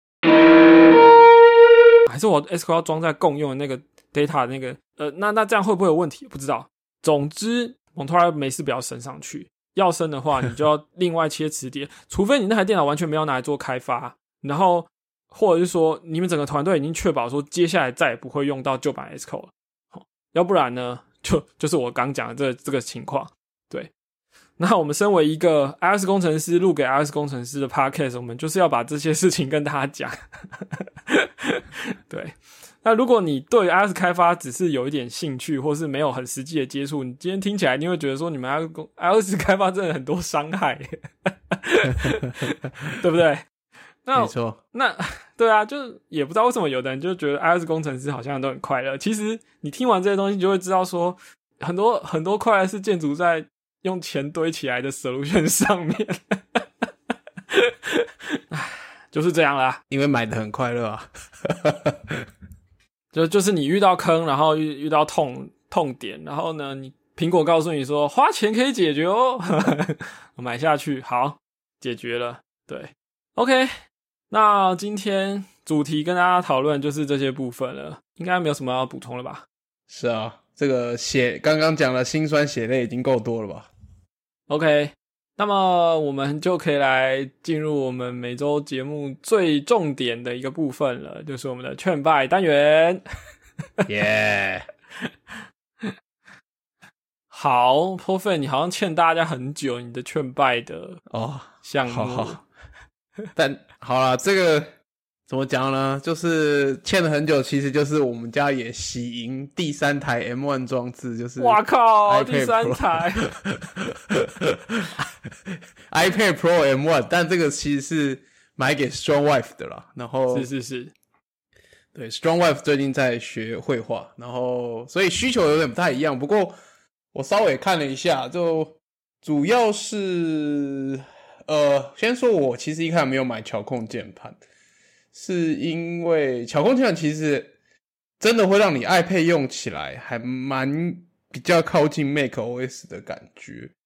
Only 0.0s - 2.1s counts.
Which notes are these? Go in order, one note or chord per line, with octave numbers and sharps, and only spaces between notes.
E3 D#4
A#4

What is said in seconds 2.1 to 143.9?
还是我 Xcode 要装在共用的那个 data 的那个？呃，那那这样会不会有问题？不知道。总之，我突然没事，不要升上去。要升的话，你就要另外切磁碟， 除非你那台电脑完全没有拿来做开发，然后 或者是说你们整个团队已经确保说接下来再也不会用到旧版 S Code 了，好，要不然呢，就就是我刚讲的这这个情况。对，那我们身为一个 iOS 工程师录给 iOS 工程师的 Podcast，我们就是要把这些事情跟大家讲。对。那如果你对 iOS 开发只是有一点兴趣，或是没有很实际的接触，你今天听起来你会觉得说，你们 iOS 开发真的很多伤害，对不对？那没错。那 对啊，就是也不知道为什么有的人就觉得 iOS 工程师好像都很快乐。其实你听完这些东西，你就会知道说，很多很多快乐是建筑在 用钱堆起来的 solution 上面。唉，就是这样啦，因为买的很快乐啊。就就是你遇到坑，然后遇遇到痛痛点，然后呢，你苹果告诉你说花钱可以解决哦，买下去好解决了。对，OK，那今天主题跟大家讨论就是这些部分了，应该没有什么要补充了吧？是啊，这个血刚刚讲了心酸血泪已经够多了吧？OK。那么我们就可以来进入我们每周节目最重点的一个部分了，就是我们的劝败单元。耶！好 f e 你好像欠大家很久你的劝败的哦项目。但好了，这个怎么讲呢？就是欠了很久，其实就是我们家也喜迎第三台 M1 装置，就是哇靠第三台，iPad Pro M1，但这个其实是 买给 Strong Wife 的啦。然后是是是，对，Strong Wife 最近在学绘画，然后所以需求有点不太一样。不过我稍微看了一下，就主要是呃，先说我其实一开始没有买巧控键盘，是因为巧控键盘其实 真的会让你 iPad 用起来还蛮 比较靠近 Mac OS 的感觉。